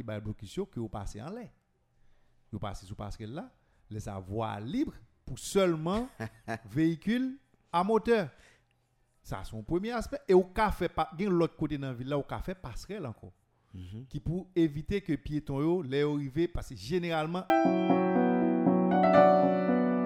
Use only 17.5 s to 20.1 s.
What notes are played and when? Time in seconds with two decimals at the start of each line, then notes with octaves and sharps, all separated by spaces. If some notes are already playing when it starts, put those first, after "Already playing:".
Already playing: E4 E5 G5
17.65 F#3
17.90 F#3
18.15 B3
18.41 E4
18.66 F#3
18.91 D4 F#5
19.03 E5
19.13 F#3 D5 F#5
19.43 F#3
19.68 B3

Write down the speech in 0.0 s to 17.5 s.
bat blocus que vous passez en l'air. Vous passez sous passerelle là, laissez la voie libre pour seulement véhicule à moteur. Ça c'est son premier aspect et au café gen l'autre côté dans la ville là au café passerelle encore. Qui pour éviter que piétons yo les arriver parce que généralement